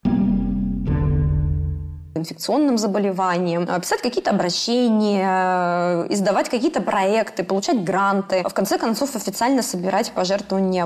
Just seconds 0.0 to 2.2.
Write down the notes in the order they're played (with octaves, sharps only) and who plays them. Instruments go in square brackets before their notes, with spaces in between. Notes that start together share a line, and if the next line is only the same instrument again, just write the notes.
[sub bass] F1 [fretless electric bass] G3 A#3 C4
[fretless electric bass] A#1 E2 D3